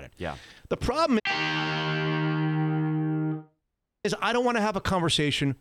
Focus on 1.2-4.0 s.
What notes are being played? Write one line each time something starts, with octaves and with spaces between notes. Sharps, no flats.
D#3 G4